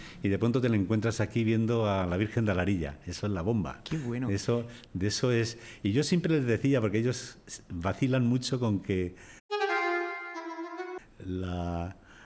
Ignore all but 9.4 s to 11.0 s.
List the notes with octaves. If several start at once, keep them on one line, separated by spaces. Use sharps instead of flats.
G#4
G4
F4
E4
E4
F4
F#4